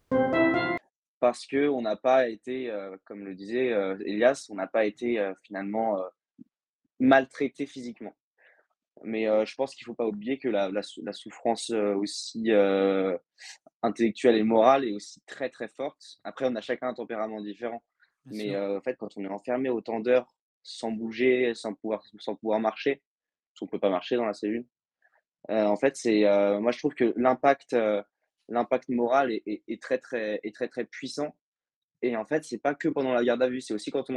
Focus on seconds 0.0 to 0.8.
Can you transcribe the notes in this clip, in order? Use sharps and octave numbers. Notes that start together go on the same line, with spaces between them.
C4 C5
E4 E5
F4 F5